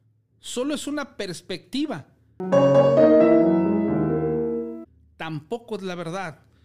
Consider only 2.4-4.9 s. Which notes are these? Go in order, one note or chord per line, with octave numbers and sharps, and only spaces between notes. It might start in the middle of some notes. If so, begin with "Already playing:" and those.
Already playing: F#3
C#3 C#5
A#3 C#5
A#3 D#4 D#5
E3 E4 E5
F#2
G#3
D#2
A#3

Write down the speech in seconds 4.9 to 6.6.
tampoco es la verdad.